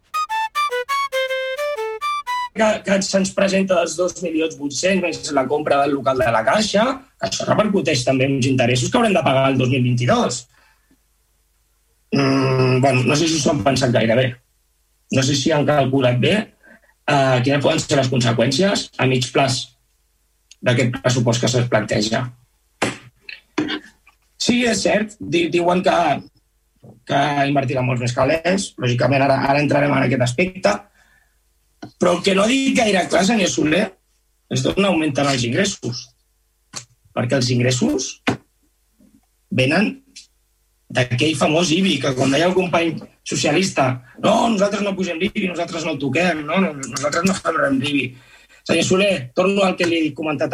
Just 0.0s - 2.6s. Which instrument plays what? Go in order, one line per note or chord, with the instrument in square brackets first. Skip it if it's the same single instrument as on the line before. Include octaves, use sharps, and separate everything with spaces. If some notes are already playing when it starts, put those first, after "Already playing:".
[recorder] D#6
A5
D6
B4
C#6
C5
C5
D5
A4
D6
B5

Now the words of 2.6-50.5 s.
que, que se'ns presenta dels 2.800.000 més la compra del local de la Caixa, això repercuteix també en uns interessos que haurem de pagar el 2022. Mm, bueno, no sé si s'ho han pensat gaire bé. No sé si han calculat bé eh, quines poden ser les conseqüències a mig plaç d'aquest pressupost que se'ls planteja. Sí, és cert, diuen que, que invertiran molts més calés, lògicament ara, ara entrarem en aquest aspecte, però el que no dit gaire clar, senyor Soler, és d'on augmenten els ingressos. Perquè els ingressos venen d'aquell famós IBI, que com deia el company socialista, no, nosaltres no pugem l'IBI, nosaltres no el toquem, no, nosaltres no fem res amb l'IBI. Senyor Soler, torno al que li he comentat